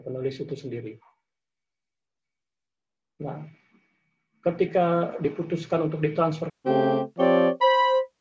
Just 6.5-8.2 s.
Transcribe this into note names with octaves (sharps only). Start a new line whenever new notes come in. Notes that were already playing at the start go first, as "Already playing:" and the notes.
C#3 A3 C4 G4
F3 C4 G4 C#5 D5
C5 B5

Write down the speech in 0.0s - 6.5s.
penulis itu sendiri. Nah, ketika diputuskan untuk ditransfer